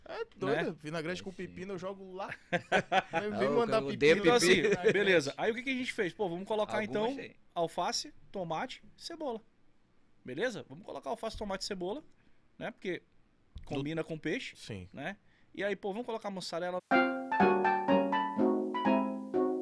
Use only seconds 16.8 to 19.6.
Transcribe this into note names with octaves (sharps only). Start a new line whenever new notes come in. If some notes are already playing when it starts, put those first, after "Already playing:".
C4 F4 F5 G5
A5
G3 A#3 D4 F#4 F#5 G#5
G5 A5
G3 A#3 C#4 G#5 A#5
A5 B5
A3 C4 D#4 F#4
B5
G#3 C4 E4 G#5 A#5
C4 D#4 F#4